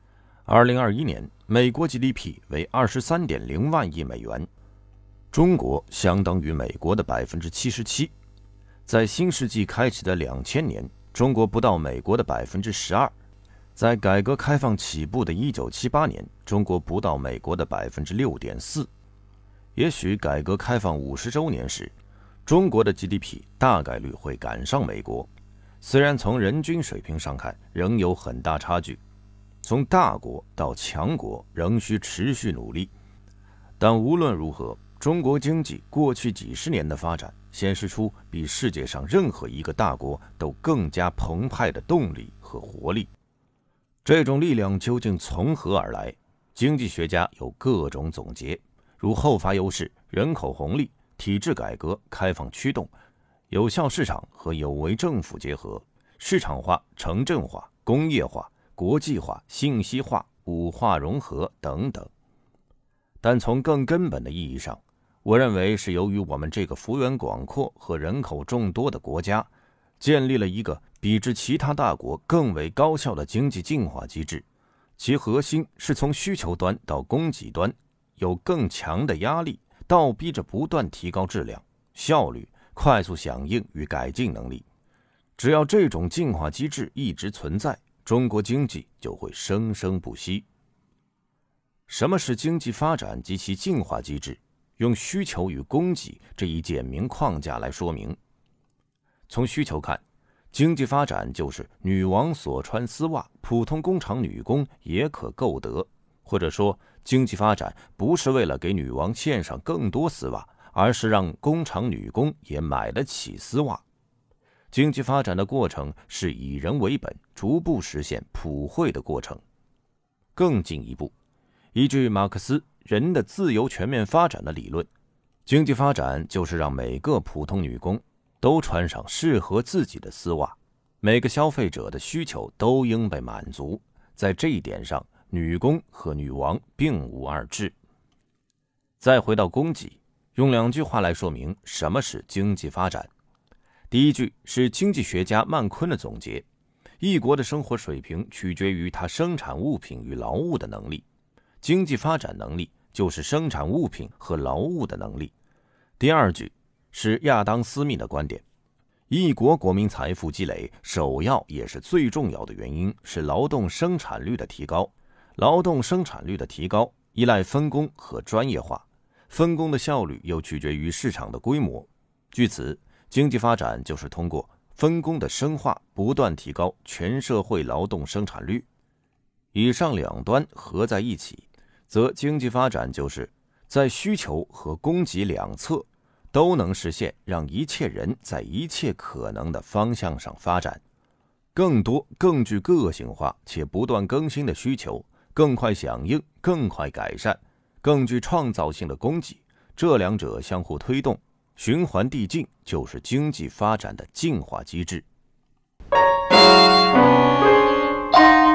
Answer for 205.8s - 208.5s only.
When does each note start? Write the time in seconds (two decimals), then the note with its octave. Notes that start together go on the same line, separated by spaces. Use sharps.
205.92 C#5 A#5
206.30 F#3 G#3 E4 F#4 F5
206.93 C3 B3 C#4 D4
207.42 G#4 C5
208.14 D#4 F5 F#5 C6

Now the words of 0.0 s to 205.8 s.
二零二一年，美国 GDP 为二十三点零万亿美元，中国相当于美国的百分之七十七。在新世纪开启的两千年，中国不到美国的百分之十二；在改革开放起步的一九七八年，中国不到美国的百分之六点四。也许改革开放五十周年时，中国的 GDP 大概率会赶上美国，虽然从人均水平上看仍有很大差距。从大国到强国仍需持续努力，但无论如何，中国经济过去几十年的发展显示出比世界上任何一个大国都更加澎湃的动力和活力。这种力量究竟从何而来？经济学家有各种总结，如后发优势、人口红利、体制改革开放驱动、有效市场和有为政府结合、市场化、城镇化、工业化。国际化、信息化、五化融合等等，但从更根本的意义上，我认为是由于我们这个幅员广阔和人口众多的国家，建立了一个比之其他大国更为高效的经济进化机制，其核心是从需求端到供给端有更强的压力，倒逼着不断提高质量、效率、快速响应与改进能力。只要这种进化机制一直存在。中国经济就会生生不息。什么是经济发展及其进化机制？用需求与供给这一简明框架来说明。从需求看，经济发展就是女王所穿丝袜，普通工厂女工也可购得；或者说，经济发展不是为了给女王献上更多丝袜，而是让工厂女工也买得起丝袜。经济发展的过程是以人为本，逐步实现普惠的过程。更进一步，依据马克思“人的自由全面发展”的理论，经济发展就是让每个普通女工都穿上适合自己的丝袜，每个消费者的需求都应被满足。在这一点上，女工和女王并无二致。再回到供给，用两句话来说明什么是经济发展。第一句是经济学家曼昆的总结：一国的生活水平取决于它生产物品与劳务的能力，经济发展能力就是生产物品和劳务的能力。第二句是亚当·斯密的观点：一国国民财富积累首要也是最重要的原因是劳动生产率的提高，劳动生产率的提高依赖分工和专业化，分工的效率又取决于市场的规模。据此。经济发展就是通过分工的深化，不断提高全社会劳动生产率。以上两端合在一起，则经济发展就是在需求和供给两侧都能实现，让一切人在一切可能的方向上发展。更多、更具个性化且不断更新的需求，更快响应、更快改善、更具创造性的供给，这两者相互推动。循环递进就是经济发展的进化机制。